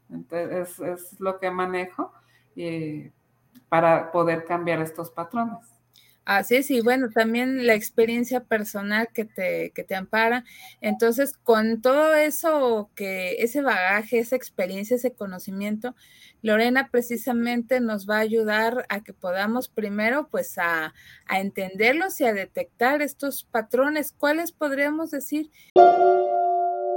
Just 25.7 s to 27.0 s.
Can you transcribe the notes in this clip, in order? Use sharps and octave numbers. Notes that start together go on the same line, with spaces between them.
F#4 D5 F5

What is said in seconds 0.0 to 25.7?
Entonces, es, lo que manejo para poder cambiar estos patrones. Así es, y bueno, también la experiencia personal que te, que te ampara. Entonces, con todo eso, que ese bagaje, esa experiencia, ese conocimiento, Lorena precisamente nos va a ayudar a que podamos primero, pues, a, a entenderlos y a detectar estos patrones. ¿Cuáles podríamos decir